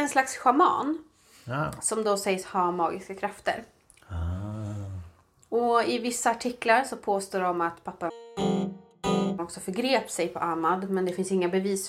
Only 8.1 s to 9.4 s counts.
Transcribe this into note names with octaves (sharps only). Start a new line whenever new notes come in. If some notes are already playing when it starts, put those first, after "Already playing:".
Already playing: A#3 A#4
F2 D3 G3
F2 D3 G3 B3 B4